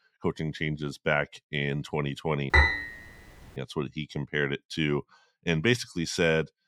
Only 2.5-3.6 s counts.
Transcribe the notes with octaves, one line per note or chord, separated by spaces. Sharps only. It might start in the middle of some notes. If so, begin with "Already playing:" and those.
A#6 B6